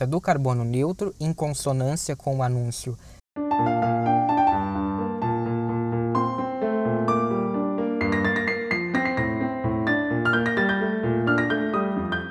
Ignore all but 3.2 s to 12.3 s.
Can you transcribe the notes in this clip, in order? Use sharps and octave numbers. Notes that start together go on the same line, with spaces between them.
D4
A5
A#2
F5
A#2 F5
D4 G5
D4 A5
G5
G2 A5
G2
A#3
A#2 A5
A#2
A#2
A#2
C4 C6
C4
A3
A#2
A#3 D6
G3
D4
A#3
G2 C7
A#6
A#3 A6
A#6
A#3 C7
F3 C7
C4 A#6
C7
A2 A#6
C4
A2
D4 A6
A#2
F6
A#3 G6
A#6
G3 A6
G6
A3
A#2
D4 F6
A#6
A3 G6
G3 D#6
F2
G6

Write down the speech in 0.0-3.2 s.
do carbono neutro, em consonância com o anúncio